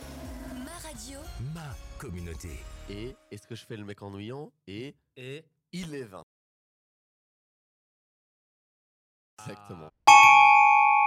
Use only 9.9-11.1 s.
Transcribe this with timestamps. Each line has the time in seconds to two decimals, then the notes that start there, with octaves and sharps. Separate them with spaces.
10.07 G#5 A5 C#6 C#7 D#7
10.23 D7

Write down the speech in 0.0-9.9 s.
ma radio, Ma communauté. Et est-ce que je fais le mec ennuyant Et Et, il est 20. Exactement.